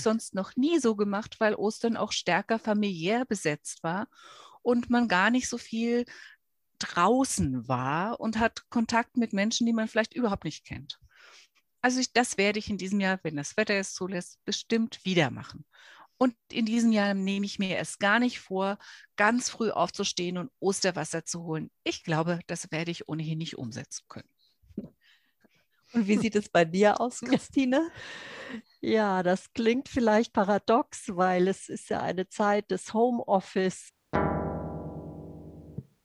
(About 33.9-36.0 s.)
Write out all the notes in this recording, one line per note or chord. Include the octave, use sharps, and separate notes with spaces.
G1 D#2 E3 G3